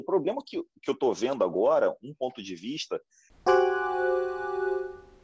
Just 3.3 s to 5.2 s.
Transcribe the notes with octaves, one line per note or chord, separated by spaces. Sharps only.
F#4 G4 C5 G#5 D6 F#6